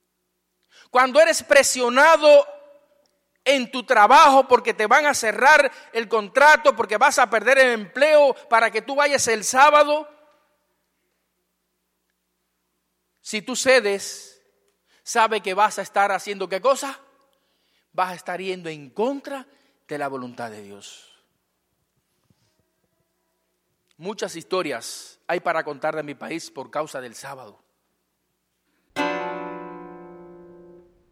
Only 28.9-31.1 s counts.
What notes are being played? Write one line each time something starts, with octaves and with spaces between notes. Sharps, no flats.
F3 F#3 D4 B4